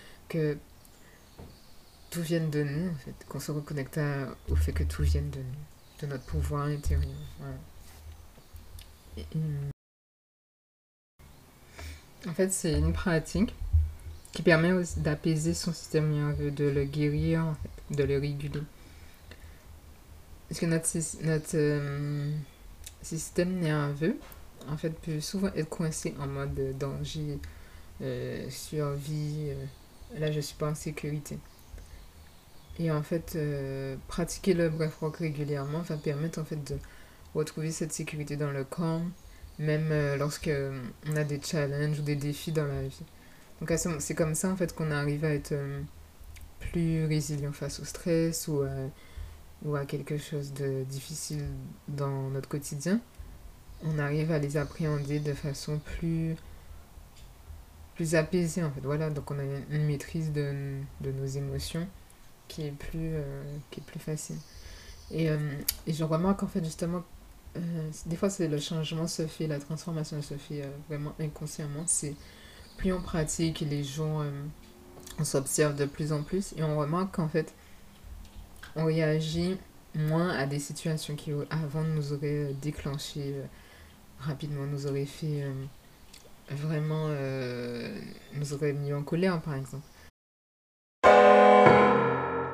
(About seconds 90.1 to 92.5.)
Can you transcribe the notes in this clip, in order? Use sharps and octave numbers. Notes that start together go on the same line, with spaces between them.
G#3 B3 C5 D5 D#5
F1 A#4 C#7